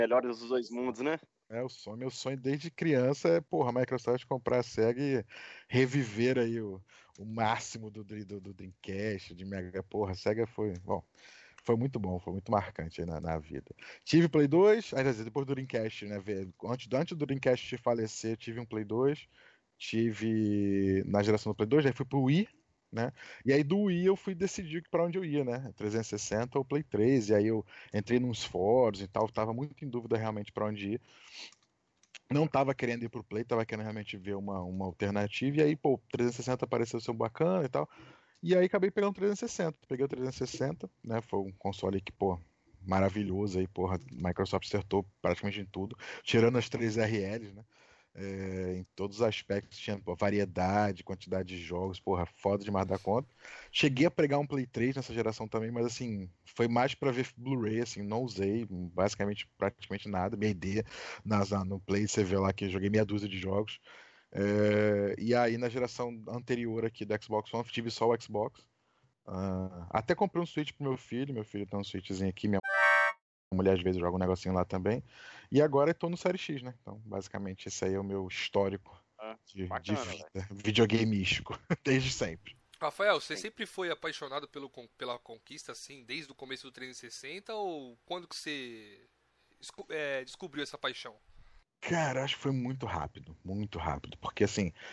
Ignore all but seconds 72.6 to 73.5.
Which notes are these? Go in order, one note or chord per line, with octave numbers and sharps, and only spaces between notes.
D5 E5 G5 A#5 C#6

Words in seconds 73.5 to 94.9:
mulher às vezes joga um negocinho lá também. E agora eu tô no Série X, né? Então, basicamente, esse aí é o meu histórico ah, de, bacana, de vida, videogameístico, desde sempre. Rafael, você Sim. sempre foi apaixonado pelo, pela conquista, assim, desde o começo do 360 ou quando que você é, descobriu essa paixão? Cara, acho que foi muito rápido, muito rápido. Porque, assim,